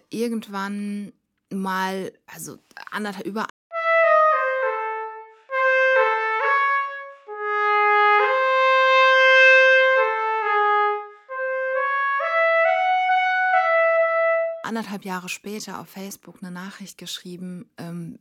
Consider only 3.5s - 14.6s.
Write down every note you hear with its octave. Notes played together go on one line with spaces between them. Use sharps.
E5
D#5
C5
A4
C5
A4
C#5
G#4
C5
A4
G#4
C5
C#5
E5
F#5
F#5
E5
E5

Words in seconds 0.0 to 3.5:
irgendwann mal, also anderthalb, über